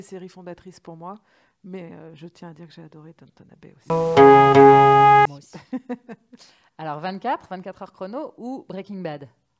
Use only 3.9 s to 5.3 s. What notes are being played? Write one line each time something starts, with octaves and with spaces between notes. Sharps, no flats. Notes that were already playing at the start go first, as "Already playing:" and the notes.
Already playing: E3
C#3 G#4
C#3 G#4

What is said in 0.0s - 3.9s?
séries fondatrices pour moi. Mais je tiens à dire que j'ai adoré Tonton Abbey aussi.